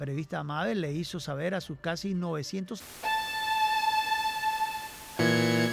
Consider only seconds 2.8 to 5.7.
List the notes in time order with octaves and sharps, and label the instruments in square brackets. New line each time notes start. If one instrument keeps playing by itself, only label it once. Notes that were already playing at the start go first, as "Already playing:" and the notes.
[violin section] A5
[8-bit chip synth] A#2 E3 C#7 [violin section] G#6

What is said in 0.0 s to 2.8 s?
periodista Mabel le hizo saber a sus casi 900